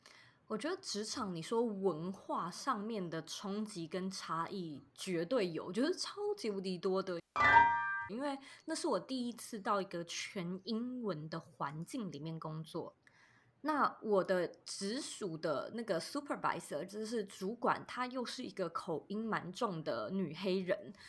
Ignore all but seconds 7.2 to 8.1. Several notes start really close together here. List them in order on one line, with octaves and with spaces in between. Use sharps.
D6 B6 A6 G6 A#5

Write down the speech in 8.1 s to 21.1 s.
因为那是我第一次到一个全英文的环境里面工作。那我的直属的那个 supervisor，就是主管，她又是一个口音蛮重的女黑人。